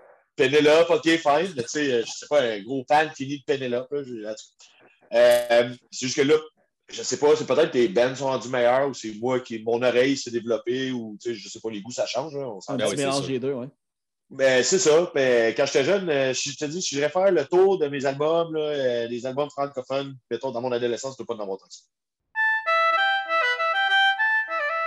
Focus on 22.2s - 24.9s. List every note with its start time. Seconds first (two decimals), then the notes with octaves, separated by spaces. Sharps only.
22.37 A5
22.67 E5
22.92 E5
22.98 G5
23.28 E5
23.42 B4
23.59 E5
23.74 G5
23.89 G5
24.19 A5
24.50 E5
24.60 D5
24.70 E5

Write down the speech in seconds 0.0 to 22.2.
Pénélope, ok, fine, mais tu sais, euh, je sais pas, un gros fan fini de Pénélope, là, je-. Euh, c'est juste que là, je sais pas, c'est peut-être que les bands sont rendus meilleurs ou c'est moi qui, mon oreille s'est développée ou, tu sais, je sais pas, les goûts, ça change, là, on s'en Ben mélange des deux, ouais. Ben, c'est ça. Ben, quand j'étais jeune, euh, je te dis, si je devrais faire le tour de mes albums, là, euh, les albums francophones, mettons, dans mon adolescence, pas tant que ça.